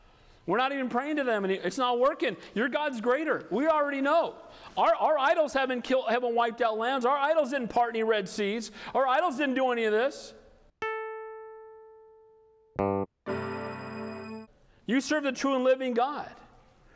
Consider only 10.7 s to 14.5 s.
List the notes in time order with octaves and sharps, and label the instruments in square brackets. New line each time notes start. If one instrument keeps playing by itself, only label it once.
[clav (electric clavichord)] A4
G2
[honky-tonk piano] G2 C3 D5 [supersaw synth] A3 D#7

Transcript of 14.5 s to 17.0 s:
You serve the true and living God.